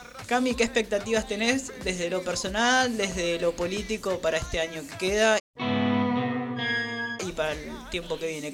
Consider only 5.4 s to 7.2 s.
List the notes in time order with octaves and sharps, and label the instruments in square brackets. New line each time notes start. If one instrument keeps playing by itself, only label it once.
[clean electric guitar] G#2 E4 F#4 [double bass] C#3 [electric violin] B3
[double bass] A2 [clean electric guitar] C3
[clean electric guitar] A#3 [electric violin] G#6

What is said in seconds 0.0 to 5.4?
Cami, ¿qué expectativas tenés desde lo personal, desde lo político para este año que queda